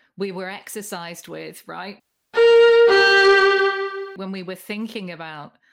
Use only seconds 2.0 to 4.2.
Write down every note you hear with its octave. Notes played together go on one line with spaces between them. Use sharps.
A#4
G4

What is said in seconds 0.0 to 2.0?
we were exercised with, right?